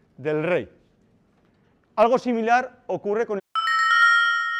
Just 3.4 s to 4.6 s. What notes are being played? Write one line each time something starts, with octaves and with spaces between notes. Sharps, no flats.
E6
A#6
A#6
F6
F6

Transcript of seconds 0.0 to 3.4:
del rey. Algo similar ocurre con